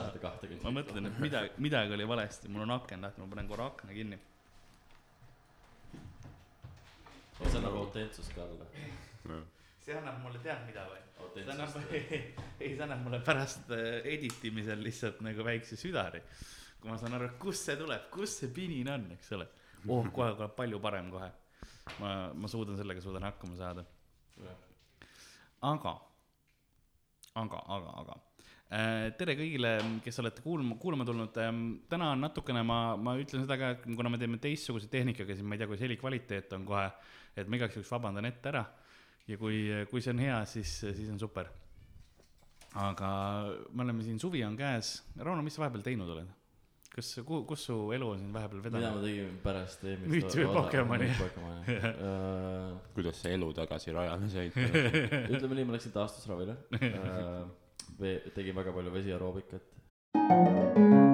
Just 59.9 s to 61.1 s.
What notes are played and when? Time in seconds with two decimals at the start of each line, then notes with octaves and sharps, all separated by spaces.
60.14 D#4 G#5
60.30 F3 F#5
60.45 F#2 D#5
60.57 D#5
60.61 B3 C#5
60.76 G#3 B4
60.91 C#3